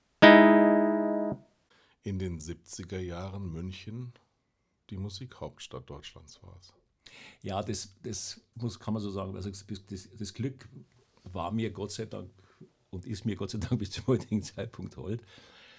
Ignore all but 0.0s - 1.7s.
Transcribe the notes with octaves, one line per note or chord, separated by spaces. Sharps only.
G#3 D#4 E4